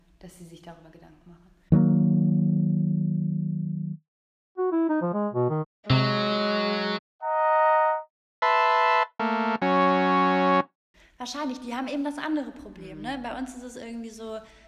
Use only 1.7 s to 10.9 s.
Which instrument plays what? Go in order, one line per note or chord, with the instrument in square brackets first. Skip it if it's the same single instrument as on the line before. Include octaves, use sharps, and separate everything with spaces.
[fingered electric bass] D#3 F#3 A3 A#3
[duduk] F#4
E4
D#4
F3
G#3
B2
D#3
[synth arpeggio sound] C3 [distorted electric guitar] F#3 [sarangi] G#3
[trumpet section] D#5 F#5 A#5
[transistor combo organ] B4 E5 A5 C6
A3 A#3
F#3 C#4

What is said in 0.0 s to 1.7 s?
dass sie sich darüber Gedanken machen.